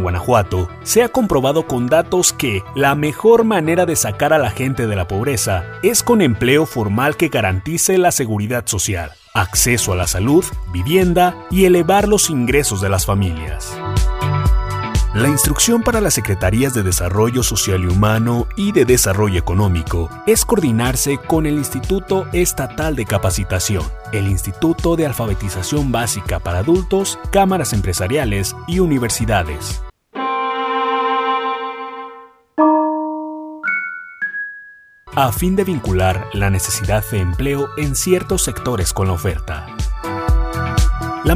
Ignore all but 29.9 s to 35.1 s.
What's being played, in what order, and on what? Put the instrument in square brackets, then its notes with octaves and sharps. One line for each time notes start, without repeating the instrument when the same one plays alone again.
[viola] C4 A#4
[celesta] D#4 D#5 A#5 B5 D6
F6 F#6 C#7
G#6